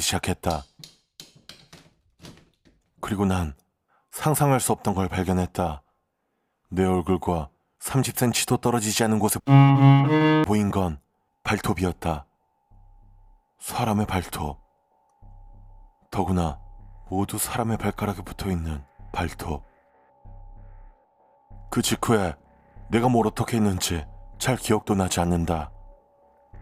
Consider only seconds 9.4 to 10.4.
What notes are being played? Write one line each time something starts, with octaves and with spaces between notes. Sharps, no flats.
C#3
C#3
D#3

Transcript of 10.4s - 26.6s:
보인 건 발톱이었다. 사람의 발톱. 더구나 모두 사람의 발가락에 붙어 있는 발톱. 그 직후에 내가 뭘 어떻게 했는지 잘 기억도 나지 않는다.